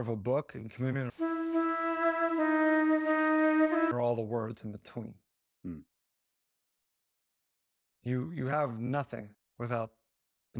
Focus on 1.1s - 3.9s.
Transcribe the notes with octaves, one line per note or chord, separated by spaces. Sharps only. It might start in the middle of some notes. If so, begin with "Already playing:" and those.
E4
E4
D#4
D#4
F4
E4